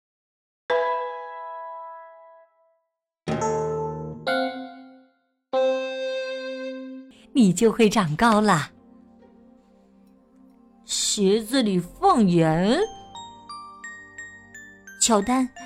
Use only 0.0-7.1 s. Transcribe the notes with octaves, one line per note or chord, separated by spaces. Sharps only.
B4 E5 G#5 B5
D#2 A#2
A4
C4 F5 F#5
C4 C5